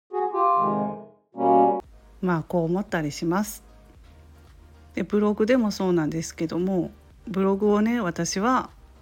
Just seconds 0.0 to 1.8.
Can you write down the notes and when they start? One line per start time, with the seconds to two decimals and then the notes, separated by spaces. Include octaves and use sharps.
0.13 F#4 G#4
0.33 F4 G4
0.53 F2 C3 D#3 G#3
1.35 B2 G3 A#3 C#4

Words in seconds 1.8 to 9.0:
まあこう思ったりします。でブログでもそうなんですけどもブログをね私は